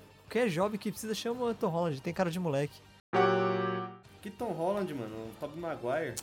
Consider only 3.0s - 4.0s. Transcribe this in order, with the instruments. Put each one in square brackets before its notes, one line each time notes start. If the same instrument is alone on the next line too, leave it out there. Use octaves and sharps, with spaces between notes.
[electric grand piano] A#2 F#3 G4 C#5 F#5 D6